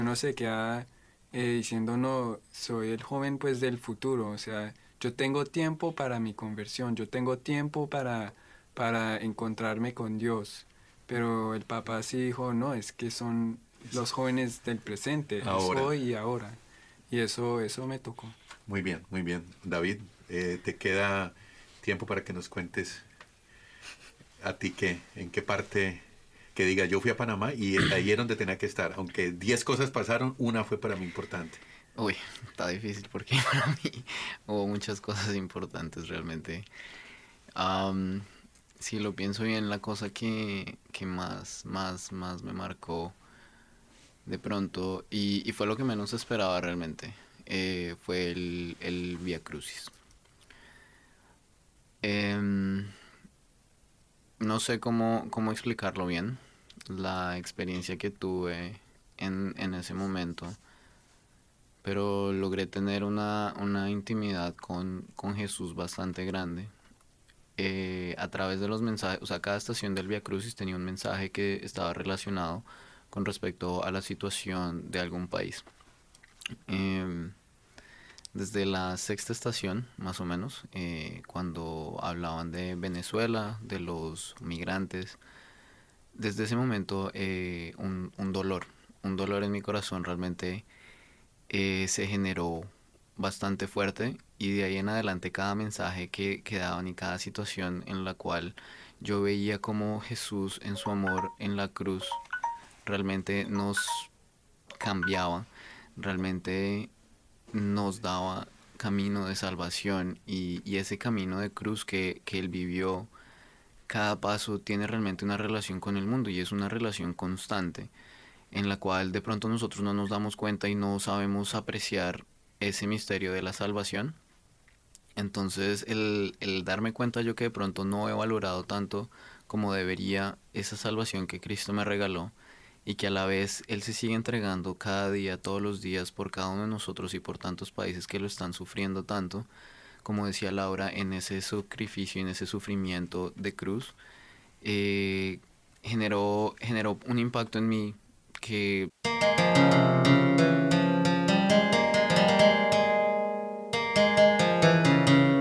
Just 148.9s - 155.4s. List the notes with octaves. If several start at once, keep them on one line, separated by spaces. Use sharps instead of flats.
A#3
G#3
F3
C#3
C3
C#3
E3
F3
F3
G3
G#3
A#3
G#3
F3
G3
A#3
G#3
G#3
A#3
G#3
G#3
F3
E3
C#3
C#3